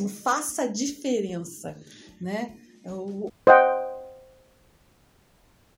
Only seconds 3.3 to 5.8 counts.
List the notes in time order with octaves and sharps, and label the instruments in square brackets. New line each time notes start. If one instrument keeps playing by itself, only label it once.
[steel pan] C5 D#5 F#5 G5